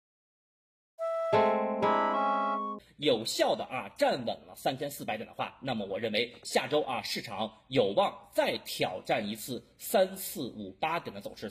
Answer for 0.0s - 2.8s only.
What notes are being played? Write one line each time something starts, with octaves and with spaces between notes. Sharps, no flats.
E5
G#3 A3 C4
G#3 D4 E4 A#5 B5
C#4 E5 C#6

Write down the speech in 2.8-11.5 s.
有效的啊站稳了三千四百点的话，那么我认为下周啊市场有望再挑战一次三四五八点的走势。